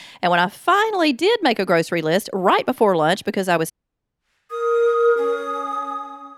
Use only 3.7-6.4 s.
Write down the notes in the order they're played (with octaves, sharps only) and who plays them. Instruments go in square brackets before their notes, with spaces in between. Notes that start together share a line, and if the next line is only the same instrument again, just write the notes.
[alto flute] A#4 [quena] D#6
[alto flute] C#4 [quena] D#6